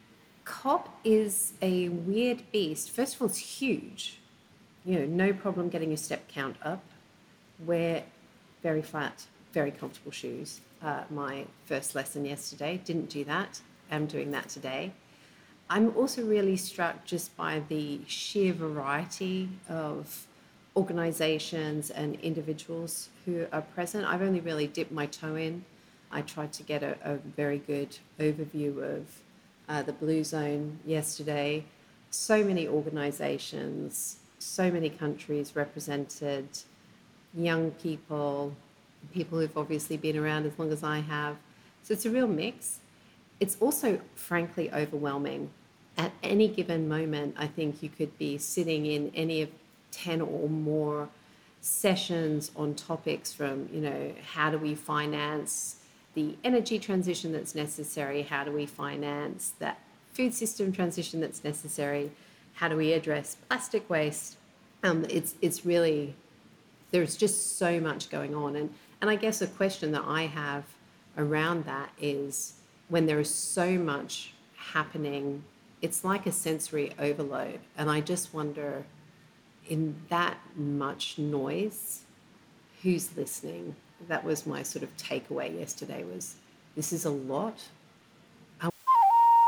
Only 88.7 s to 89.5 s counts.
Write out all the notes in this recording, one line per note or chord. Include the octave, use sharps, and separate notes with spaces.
C6
A#5
G5
A#5